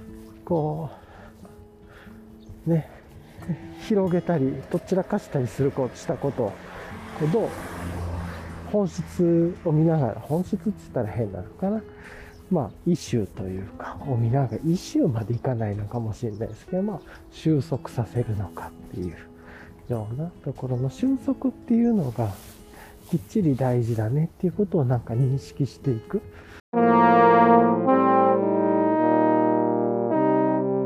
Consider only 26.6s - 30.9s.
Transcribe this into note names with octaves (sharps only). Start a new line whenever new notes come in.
A2 F3 A#3
A2 G3 C4
D#4
A#2 G3
C3 G3 D#4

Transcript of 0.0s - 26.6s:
こう、ね、広げたり、どちらかしたりすること、したことほど、本質を見ながら、本質って言ったら変なのかな。まあ、イシューというか、を見ながら、イシューまでいかないのかもしれないですけど、まあ、収束させるのかっていうようなところの収束っていうのが、きっちり大事だねっていうことをなんか認識していく。